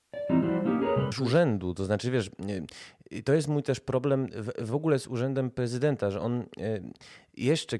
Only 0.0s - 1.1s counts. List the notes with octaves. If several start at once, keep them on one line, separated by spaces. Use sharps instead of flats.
D5
E3 G3 C4 D#4
F3 G3 E4 F#4 C5 D5
A#3 C#4 D#4 G4
G#4 A#4 B4 C#5
C3 G3 A4 B4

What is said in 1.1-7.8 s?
też urzędu. To znaczy, wiesz, to jest mój też problem w, ogóle z urzędem prezydenta, że on jeszcze